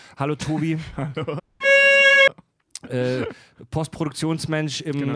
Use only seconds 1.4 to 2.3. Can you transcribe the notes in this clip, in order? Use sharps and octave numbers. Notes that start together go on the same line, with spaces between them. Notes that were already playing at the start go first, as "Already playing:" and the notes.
C#5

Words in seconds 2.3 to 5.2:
Äh, Postproduktionsmensch im Genau.